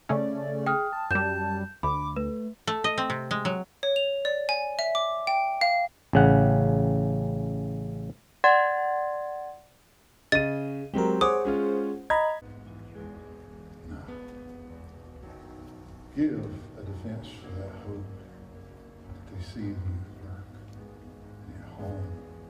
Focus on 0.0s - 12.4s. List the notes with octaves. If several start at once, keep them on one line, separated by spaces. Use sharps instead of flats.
C#3 A3 C#4 D5
G#4 G5 D#6 F6
A5
F#2 G3 G6 E7
D2 B5 D6
A3 B4
A3
D#5
C4
C3
G#3
F#3
C#5
F7
D5
G#5
E5
D6
G5
F5
A1 C#3 F#5
D5 F#5 C6 G#6 A6
C#3 D#5 A6 D#7
F#3 G#3 C4 G4 A#4
G#4 C5 C#5 F#5 D6 D#6
G#3 C#4 F4
D#5 A#5 B5 G#6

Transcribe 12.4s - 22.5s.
No. Give a defense for that hope that they see in your work, in your home,